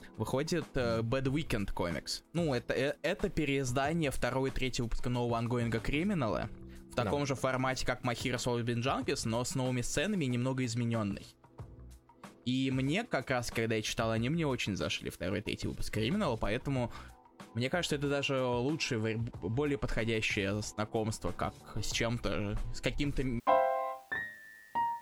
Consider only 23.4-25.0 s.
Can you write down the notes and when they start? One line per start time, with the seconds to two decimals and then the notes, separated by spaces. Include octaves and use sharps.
23.47 C5 E5 F5 G5 B5 C6
24.12 A6 A#6
24.75 A#5